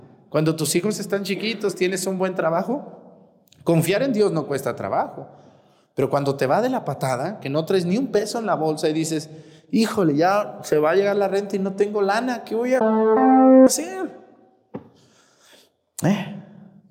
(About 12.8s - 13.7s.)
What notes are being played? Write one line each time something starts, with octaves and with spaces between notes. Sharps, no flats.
A3
C4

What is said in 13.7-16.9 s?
hacer? ¿Eh?